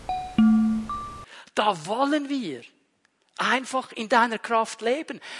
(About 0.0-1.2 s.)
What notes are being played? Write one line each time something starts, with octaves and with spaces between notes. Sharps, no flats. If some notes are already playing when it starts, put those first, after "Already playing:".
F#5
A3
D6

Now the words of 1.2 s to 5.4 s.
da wollen wir einfach in deiner Kraft leben.